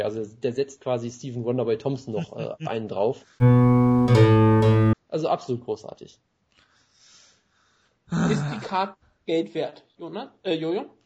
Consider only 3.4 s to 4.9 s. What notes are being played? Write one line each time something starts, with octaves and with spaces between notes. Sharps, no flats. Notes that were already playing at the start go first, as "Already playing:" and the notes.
Already playing: B2
B2
A2
A2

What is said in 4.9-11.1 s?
Also absolut großartig. Ist die Karte Geld wert, Jonas? Äh, Jojo?